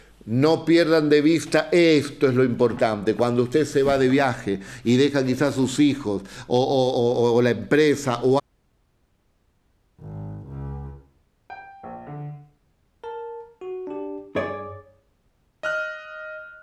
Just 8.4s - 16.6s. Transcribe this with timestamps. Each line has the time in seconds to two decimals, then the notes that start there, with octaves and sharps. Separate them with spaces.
10.00 G#1
10.47 C#2
11.50 G5
11.83 A#1
12.07 D3
13.04 A#4 A5
13.61 F#4
13.87 D4 G4
14.36 G2 G#4 C#5 D5
15.63 D#5 F6 F#6